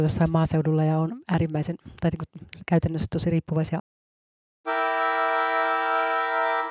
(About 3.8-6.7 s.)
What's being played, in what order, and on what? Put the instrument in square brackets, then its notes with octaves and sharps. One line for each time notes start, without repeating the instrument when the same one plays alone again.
[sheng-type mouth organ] E4 A#4 E5 G5 D6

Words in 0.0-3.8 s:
jossain maaseudulla ja on äärimmäisen, tai niin käytännössä tosi riippuvaisia